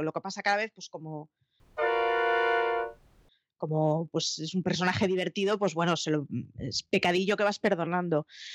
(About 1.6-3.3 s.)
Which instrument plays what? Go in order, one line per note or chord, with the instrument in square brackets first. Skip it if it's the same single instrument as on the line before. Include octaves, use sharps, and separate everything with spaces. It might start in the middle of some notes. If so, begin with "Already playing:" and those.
[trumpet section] F4 F#4 A#4 B4 D5 F5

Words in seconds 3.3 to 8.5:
como pues es un personaje divertido, pues bueno, es pecadillo que vas perdonando.